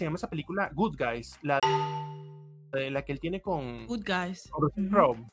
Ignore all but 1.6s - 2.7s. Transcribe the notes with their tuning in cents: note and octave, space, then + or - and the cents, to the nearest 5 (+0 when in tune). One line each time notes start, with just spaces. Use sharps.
D3 +25 G4 +0 A5 +10